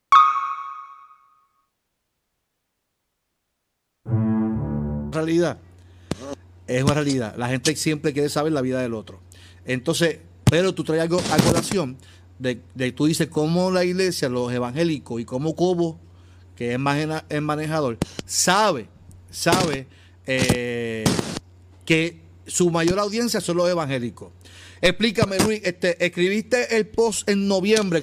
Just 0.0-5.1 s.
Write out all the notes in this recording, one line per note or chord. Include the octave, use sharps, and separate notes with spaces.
C#6 D#6
A2
D2